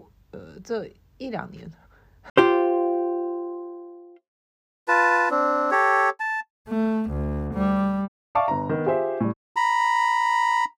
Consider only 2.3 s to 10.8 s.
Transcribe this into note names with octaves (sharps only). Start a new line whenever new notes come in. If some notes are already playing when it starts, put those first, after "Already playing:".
F4 G4 C5
F4 B4 A5
C4 D4
G4 A4 C#5
A5
A3
D2
G3
D5 E5 F5 A5 C#6 D6
G1 A#5
D#3 B3
F4 G4 G#4 C5 E5
A2 G3
A#5 B5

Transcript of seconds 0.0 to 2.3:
呃这一两年，